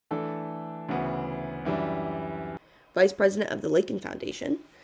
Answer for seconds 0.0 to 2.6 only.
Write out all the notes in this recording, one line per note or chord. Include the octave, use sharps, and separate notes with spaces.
E3 A3 D4 A4
D2 C#3 E3 B3
F#2 E3 G3 D4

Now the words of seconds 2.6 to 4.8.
vice president of the Lakin Foundation,